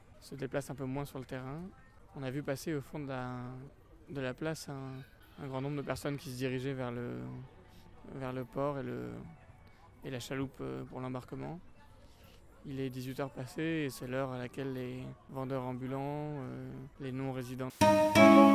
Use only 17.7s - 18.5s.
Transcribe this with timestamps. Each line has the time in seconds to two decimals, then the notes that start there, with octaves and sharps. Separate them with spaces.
17.81 D#4
18.15 G#3 C#4 E4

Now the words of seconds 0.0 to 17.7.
se déplacent un peu moins sur le terrain. On a vu passer au fond de la, place un, grand nombre de personnes qui se dirigeaient vers le, port et la chaloupe pour l'embarquement. Il est 18h passé et c'est l'heure à laquelle les vendeurs ambulants, euh, les non-résidents